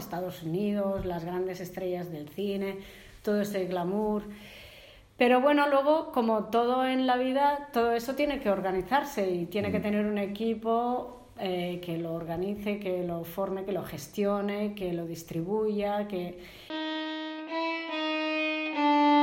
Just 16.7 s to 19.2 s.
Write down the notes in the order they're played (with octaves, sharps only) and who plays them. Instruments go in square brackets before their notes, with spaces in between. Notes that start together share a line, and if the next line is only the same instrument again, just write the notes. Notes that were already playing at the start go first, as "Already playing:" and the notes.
Already playing: [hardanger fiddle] D#4
E4
D#4
D4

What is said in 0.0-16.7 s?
Estados Unidos, las grandes estrellas del cine, todo ese glamour. Pero bueno, luego, como todo en la vida, todo eso tiene que organizarse y tiene que mm. tener un equipo eh, que lo organice, que lo forme, que lo gestione, que lo distribuya, que...